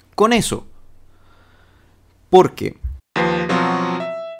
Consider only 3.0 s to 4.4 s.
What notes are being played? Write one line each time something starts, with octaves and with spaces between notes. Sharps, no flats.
D#2 F3 B4 C7
B2 F3 F#3 C4 F4 F#4
E5